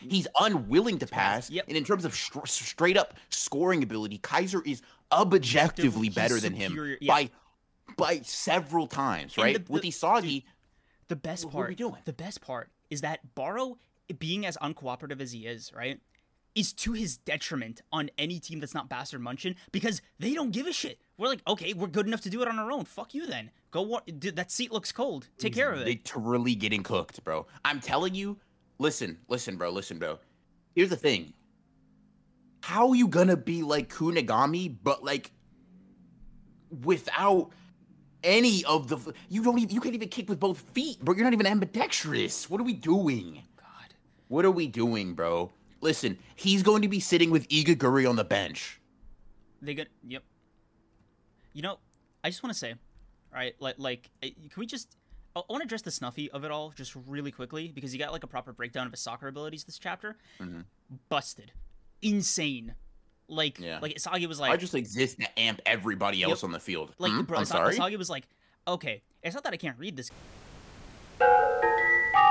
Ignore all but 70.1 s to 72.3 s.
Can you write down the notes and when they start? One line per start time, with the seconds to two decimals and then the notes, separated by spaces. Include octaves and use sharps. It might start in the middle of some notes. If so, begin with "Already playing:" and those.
71.20 B4 C5 F#5 G#5 F#6 G6
71.39 A#4 C#5
71.62 F4 A#4 A5 G#6 A#6
71.78 B6
72.14 G5 G#5 D6 D#6 A#6 F7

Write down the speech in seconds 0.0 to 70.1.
He's unwilling to pass. Yep. And in terms of str- straight up scoring ability, Kaiser is objectively better than him yeah. by by several times, right? the- With the- Isagi, The best What- what are part. we doing? The best part is that Barrow, being as uncooperative as he is, right, is to his detriment on any team that's not Bastard München because they don't give a shit. We're like, okay, we're good enough to do it on our own. Fuck you then. Go. Wa- dude, that seat looks cold. Take care of it. They're literally getting cooked, bro. I'm telling you, listen, listen, bro, listen, bro. Here's the thing. How you gonna be like Kunigami, but like without any of the you don't even you can't even kick with both feet, bro. You're not even ambidextrous. What are we doing? God. What are we doing, bro? Listen, he's going to be sitting with Igaguri on the bench. They got. Yep. You know, I just want to say, right? Like, like, eh, can we just? I want to address the snuffy of it all just really quickly because you got like a proper breakdown of his soccer abilities this chapter. Mhm. Busted, insane. Like, Yeah. like Isagi was like, I just exist to amp everybody else on the field. like, Hmm? bro, I'm sorry. Isagi was like, okay, it's not that I can't read this